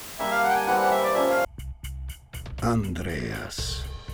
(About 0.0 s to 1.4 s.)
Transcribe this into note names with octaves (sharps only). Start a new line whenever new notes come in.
G3 A#3 D4 E5
F5
F#5
G5
G#5
E3 G3 C4 F#5
F#5
E5
D5
F3 A#3 C#4 E5
F5